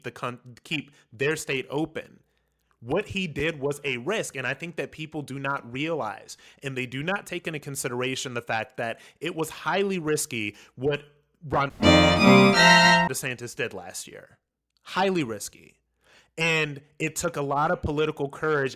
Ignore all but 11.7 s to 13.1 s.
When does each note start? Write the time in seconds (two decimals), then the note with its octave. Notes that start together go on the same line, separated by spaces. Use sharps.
11.81 F2 D#3 D#4 D5
12.19 C3 G3 A#3 D6 D#6
12.56 F3 E5 A#5 F6 G6 A#6